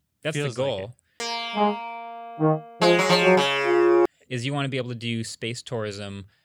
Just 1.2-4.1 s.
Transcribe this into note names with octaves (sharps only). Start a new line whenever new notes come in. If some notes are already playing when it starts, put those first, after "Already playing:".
Already playing: A#3
G#3
D#3
F3 G#3
F#3
F3
F#3
C#3
F4